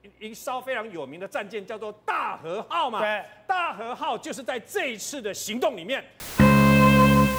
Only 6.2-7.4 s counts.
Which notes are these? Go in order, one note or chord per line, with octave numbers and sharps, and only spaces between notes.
C#2 C5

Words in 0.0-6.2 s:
一艘非常有名的战舰叫做大和号嘛。对，大和号就是在这一次的行动里面。